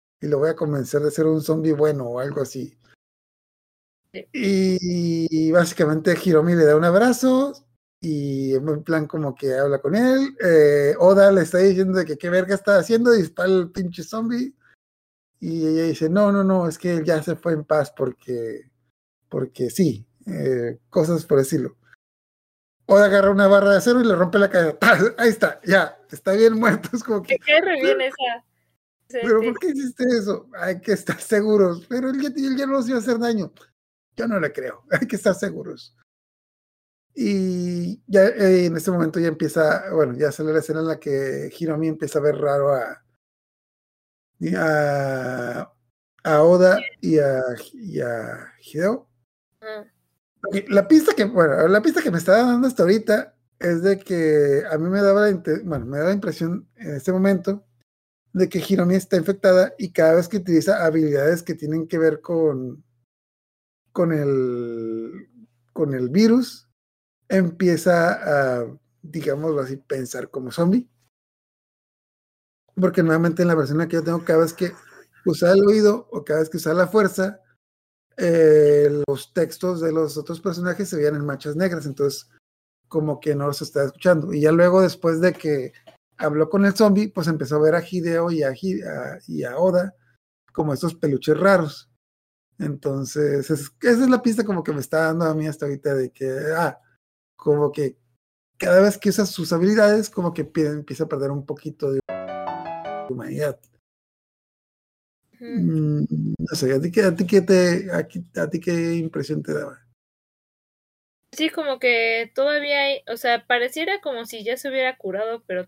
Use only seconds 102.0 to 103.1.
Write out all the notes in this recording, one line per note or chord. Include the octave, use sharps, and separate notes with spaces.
F#2 C#5 E5
D5 F#5
E3 F#5 A5
E5 G#5
G#3 D5 F#5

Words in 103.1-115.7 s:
humanidad. Mm, no sé, ¿a ti, qué- a, ti qué te, a ti qué impresión te daba? Sí, como que todavía hay, o sea, pareciera como si ya se hubiera curado, pero